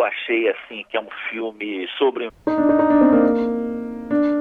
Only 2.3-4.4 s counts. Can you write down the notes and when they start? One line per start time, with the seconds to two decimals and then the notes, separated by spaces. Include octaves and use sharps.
2.47 D#4
2.58 D4
2.69 D#4
2.79 D#4
2.90 D4
3.01 C4
3.12 A#3
4.11 D4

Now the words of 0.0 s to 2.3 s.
achei assim que é um filme sobre o